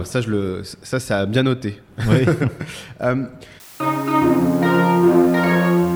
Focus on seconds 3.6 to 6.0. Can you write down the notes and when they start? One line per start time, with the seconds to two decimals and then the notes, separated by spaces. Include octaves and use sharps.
3.80 C#3 D#4
4.07 D#4
4.21 F2
4.62 F3 A#4
5.03 F2
5.34 A#4
5.43 F3 C#5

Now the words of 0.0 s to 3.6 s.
Ça, je le, ça, ça a bien noté. Oui. euh,